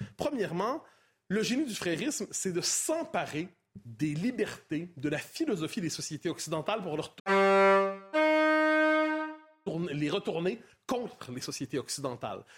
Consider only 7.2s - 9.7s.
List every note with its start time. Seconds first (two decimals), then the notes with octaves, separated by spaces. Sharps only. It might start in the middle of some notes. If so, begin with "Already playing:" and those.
7.27 G3
8.14 D#4